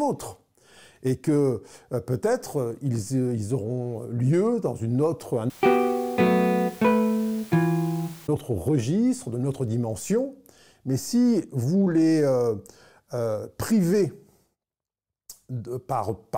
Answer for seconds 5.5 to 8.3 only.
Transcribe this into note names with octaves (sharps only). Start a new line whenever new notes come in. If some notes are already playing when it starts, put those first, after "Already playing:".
B3 F#4 G4
F#3 A3 B3
A3 B4
E3 F4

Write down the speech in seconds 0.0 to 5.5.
vôtres et que euh, peut-être euh, ils, auront lieu dans une un